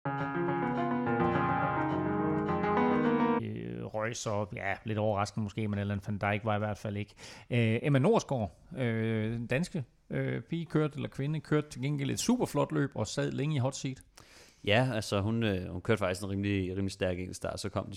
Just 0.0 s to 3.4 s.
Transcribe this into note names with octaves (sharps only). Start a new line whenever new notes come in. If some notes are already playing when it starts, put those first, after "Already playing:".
C#3
C#3
F3
C#3
B3
F4
B3
A#2
F2
C#3
C#3
C#3
D#4
F#2
G#3
D#3
G#3
F2
G#3
B3
D#3
A#3
A#3